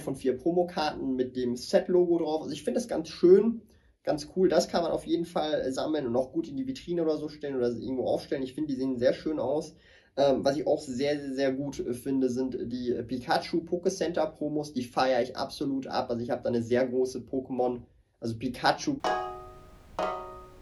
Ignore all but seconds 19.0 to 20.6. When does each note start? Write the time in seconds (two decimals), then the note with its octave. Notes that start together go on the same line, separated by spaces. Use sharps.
19.04 F#4 G#4 D#5
19.99 F#3 G3 D#5